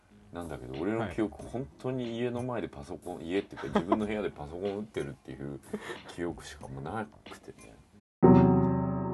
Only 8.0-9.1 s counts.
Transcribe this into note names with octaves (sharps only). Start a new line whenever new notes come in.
E2 C3 F#3